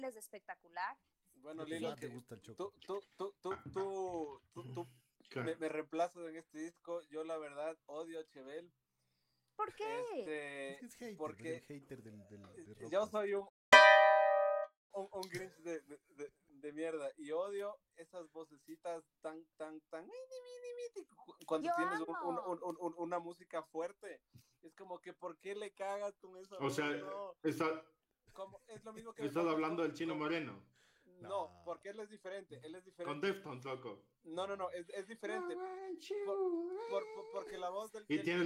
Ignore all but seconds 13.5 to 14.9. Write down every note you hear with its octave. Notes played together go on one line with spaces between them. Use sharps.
D5 D#5 G5 B5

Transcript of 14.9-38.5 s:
un, un Grinch de, de, de- de mierda y odio esas vocecitas tan, tan, tan. cu- Cuando Yo tienes un- un- un- un- una música fuerte, es como que, ¿por qué le cagas con eso? O sea, no, está- como- es lo mismo que. estás hablando con- del chino con- moreno. No, No. porque él es diferente. Él es Con diferente. Deftones, loco. No, no, no, es, es diferente. por- por- porque la voz del. Y del- tienes